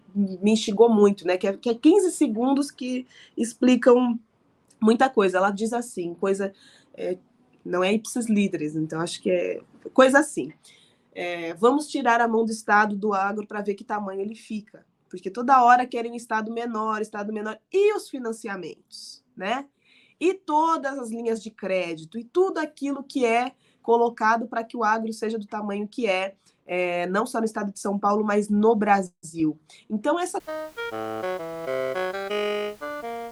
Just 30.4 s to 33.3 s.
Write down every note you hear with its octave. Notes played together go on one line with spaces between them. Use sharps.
D#4
A#4
A2
F#3
E3
C3
F#3
G3
G#3
D4
A#3